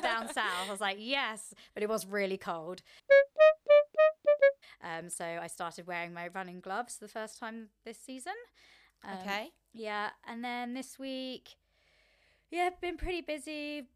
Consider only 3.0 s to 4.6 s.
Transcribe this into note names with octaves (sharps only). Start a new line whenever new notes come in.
C#5
D#5
D5
D#5
D5
C#5